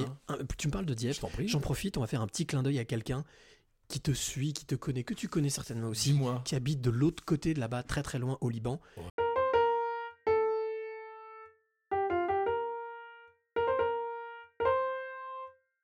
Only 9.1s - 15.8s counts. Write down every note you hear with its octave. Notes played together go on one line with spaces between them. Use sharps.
A#4
C5
A#4
A4
G4
F4
G4
A#4
A#4
C5
A#4
A#4
C5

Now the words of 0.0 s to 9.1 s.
rien. Un- Tu me parles de Dieppe, Je t'en prie. j'en profite, on va faire un petit clin d'œil à quelqu'un qui te suit, qui te connaît, que tu connais certainement aussi, Dis-moi. qui habite de l'autre côté de là-bas, très très loin au Liban, Ouais.